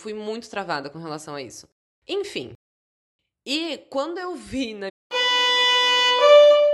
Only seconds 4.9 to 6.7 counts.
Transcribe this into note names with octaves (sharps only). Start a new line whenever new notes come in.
B4
D5